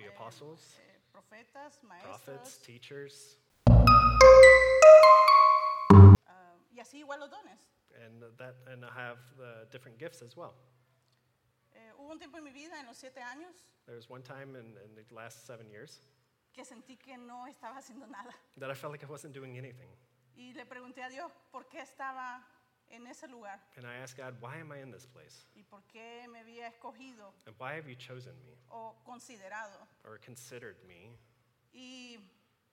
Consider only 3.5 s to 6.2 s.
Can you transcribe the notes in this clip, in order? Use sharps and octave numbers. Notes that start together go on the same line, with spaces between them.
A#1
D#6
C5
B6
D#5
C6
C#6
G2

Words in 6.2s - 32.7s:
ah, y así igual los dones. and that and I have the different gifts as well. Eh, hubo un tiempo en mi vida, en los siete años, There was one time in, in the last seven years que sentí que no estaba haciendo nada. that I felt like I wasn't doing anything. Y le pregunté a Dios por qué estaba en ese lugar And I asked God, why am I in this place? y por qué me había escogido And why have you chosen me o considerado. or considered me? Y